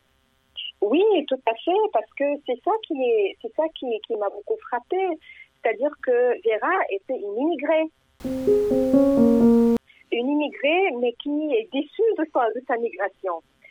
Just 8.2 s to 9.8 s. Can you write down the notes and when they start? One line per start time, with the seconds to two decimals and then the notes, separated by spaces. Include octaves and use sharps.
8.24 C4
8.47 G#4
8.71 C4
8.93 C#4
9.17 A#3
9.40 A#3